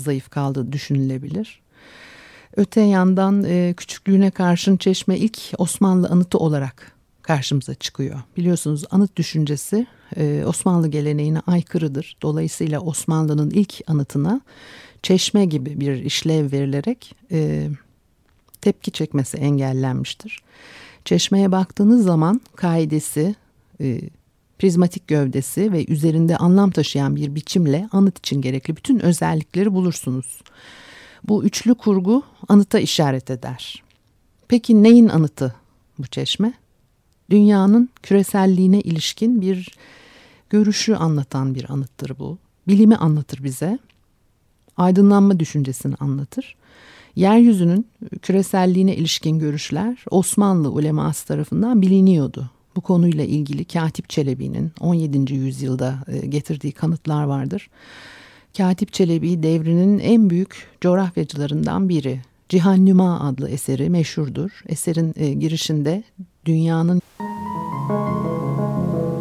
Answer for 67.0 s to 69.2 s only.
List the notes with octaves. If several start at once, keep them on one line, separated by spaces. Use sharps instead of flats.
G#3 A#5
F2
B5
E3
C#3 C6
G#3 C#6
F2 C6
E3 C6
C#3
G#3
F2
E3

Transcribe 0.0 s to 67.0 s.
zayıf kaldığı düşünülebilir. Öte yandan e, küçüklüğüne karşın çeşme ilk Osmanlı anıtı olarak karşımıza çıkıyor. Biliyorsunuz anıt düşüncesi e, Osmanlı geleneğine aykırıdır. Dolayısıyla Osmanlı'nın ilk anıtına çeşme gibi bir işlev verilerek e, tepki çekmesi engellenmiştir. Çeşmeye baktığınız zaman kaidesi, e, prizmatik gövdesi ve üzerinde anlam taşıyan bir biçimle anıt için gerekli bütün özellikleri bulursunuz. Bu üçlü kurgu anıta işaret eder. Peki neyin anıtı bu çeşme? Dünyanın küreselliğine ilişkin bir görüşü anlatan bir anıttır bu. Bilimi anlatır bize. Aydınlanma düşüncesini anlatır. Yeryüzünün küreselliğine ilişkin görüşler Osmanlı uleması tarafından biliniyordu. Bu konuyla ilgili Katip Çelebi'nin 17. yüzyılda e, getirdiği kanıtlar vardır. Katip Çelebi devrinin en büyük coğrafyacılarından biri. Cihannüma adlı eseri meşhurdur. Eserin e, girişinde dünyanın